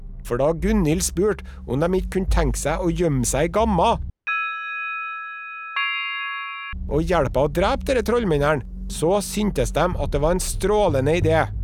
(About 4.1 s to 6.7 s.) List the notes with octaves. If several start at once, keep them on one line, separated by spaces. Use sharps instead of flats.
E6 G#6 D#7
C#6 G#6 C7 D7 F7